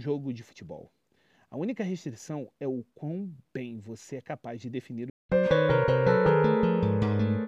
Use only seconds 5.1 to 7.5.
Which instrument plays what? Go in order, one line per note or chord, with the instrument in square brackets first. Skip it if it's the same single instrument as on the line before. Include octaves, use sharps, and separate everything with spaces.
[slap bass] F#3 [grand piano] C5 D5
[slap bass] D#3 [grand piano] B4 C#5
[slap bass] C3 [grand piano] A#4 C5
[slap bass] C3 [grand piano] A#4 C5
[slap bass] F#3 [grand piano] A4 B4
[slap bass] D#3 [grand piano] G#4 A#4
[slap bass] A3
F3
G#2
G#2
A3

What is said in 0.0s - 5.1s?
jogo de futebol. A única restrição é o quão bem você é capaz de definir